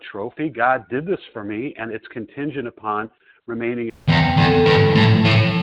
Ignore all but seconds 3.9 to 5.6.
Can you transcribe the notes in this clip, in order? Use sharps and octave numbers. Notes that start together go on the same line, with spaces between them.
E2 C4
E2 D3
G2 E3
A2 F3
A2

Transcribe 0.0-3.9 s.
trophy. God did this for me, and it's contingent upon remaining